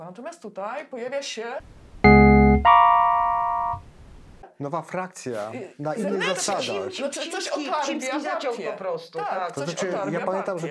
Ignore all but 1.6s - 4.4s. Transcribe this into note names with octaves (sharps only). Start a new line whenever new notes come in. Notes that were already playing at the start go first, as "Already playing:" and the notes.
C#2 G#3 B3 G#4 F#5 C7
F5 A#5 B5 C#6 D6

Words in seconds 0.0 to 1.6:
Natomiast tutaj pojawia się